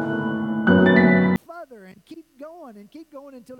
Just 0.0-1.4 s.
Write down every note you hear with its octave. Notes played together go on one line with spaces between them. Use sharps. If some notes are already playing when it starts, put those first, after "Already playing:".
Already playing: A2 A3 F#6
F#2 F#3 B3 F#6
A6
B6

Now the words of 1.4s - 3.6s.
further and keep going and keep going until